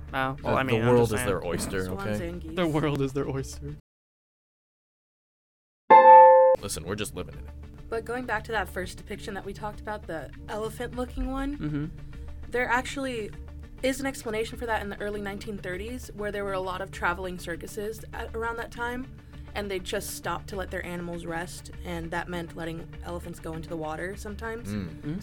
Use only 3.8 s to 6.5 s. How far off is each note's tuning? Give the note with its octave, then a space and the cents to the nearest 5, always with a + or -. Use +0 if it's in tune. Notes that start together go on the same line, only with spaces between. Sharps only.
C5 +0 A5 +0